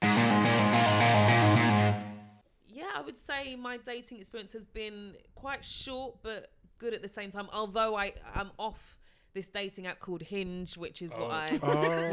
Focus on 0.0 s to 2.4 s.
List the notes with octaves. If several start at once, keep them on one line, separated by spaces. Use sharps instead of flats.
G#2
A#2
G#2
A#2
G#2
A#2
G#2
A#2
G#2
A#2
G#2
A#2
G#2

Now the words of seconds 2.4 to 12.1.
yeah, I would say my dating experience has been quite short but good at the same time. Although I I'm off this dating app called Hinge, which is what I Oh.